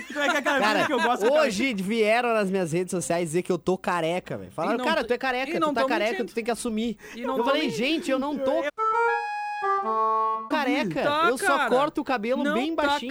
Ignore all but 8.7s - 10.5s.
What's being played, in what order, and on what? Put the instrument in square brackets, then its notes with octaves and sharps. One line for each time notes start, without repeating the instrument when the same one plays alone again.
[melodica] A4
A#4
G#5
G4
A3